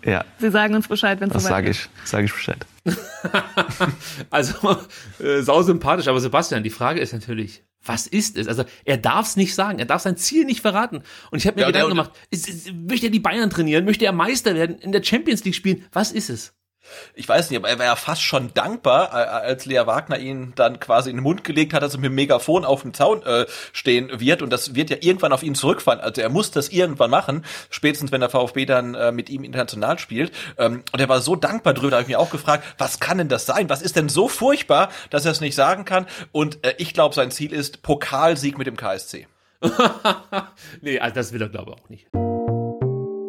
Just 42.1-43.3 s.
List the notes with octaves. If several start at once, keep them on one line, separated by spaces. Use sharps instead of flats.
G2 A#3 D4 F4 A#4 F5
A#2
C3 A3 D4 G4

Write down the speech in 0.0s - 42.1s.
Ja, Sie sagen uns Bescheid, wenn es das soweit sage ist. ich, sage ich Bescheid. Also äh, sau sympathisch, aber Sebastian, die Frage ist natürlich, was ist es? Also er darf es nicht sagen, er darf sein Ziel nicht verraten. Und ich habe mir Ja, Gedanken gemacht, ist, ist, möchte er die Bayern trainieren, möchte er Meister werden, in der Champions League spielen? Was ist es? Ich weiß nicht, aber er war ja fast schon dankbar, als Lea Wagner ihn dann quasi in den Mund gelegt hat, dass er mit dem Megafon auf dem Zaun äh, stehen wird. Und das wird ja irgendwann auf ihn zurückfallen. Also er muss das irgendwann machen, spätestens wenn der VfB dann äh, mit ihm international spielt. Ähm, und er war so dankbar drüber, da habe ich mich auch gefragt, was kann denn das sein? Was ist denn so furchtbar, dass er es nicht sagen kann? Und äh, ich glaube, sein Ziel ist Pokalsieg mit dem KSC. nee, also das will er glaube ich auch nicht.